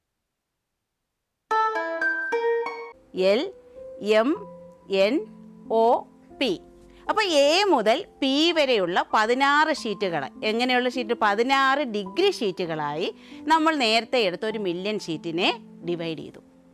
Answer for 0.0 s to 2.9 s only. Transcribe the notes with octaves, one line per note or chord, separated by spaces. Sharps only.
A4
E4
G6
A#4
C#6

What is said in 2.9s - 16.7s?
L M N O P അപ്പോൾ എ മുതൽ പി വരെയുള്ള പതിനാറ് ഷീറ്റുകൾ. എങ്ങനെയുള്ള ഷീറ്റ്? പതിനാറ് ഡിഗ്രി ഷീറ്റുകളായി നമ്മൾ നേരത്തെ എടുത്ത ഒരു മില്യൺ ഷീറ്റിനെ ഡിവൈഡ് ചെയ്തു.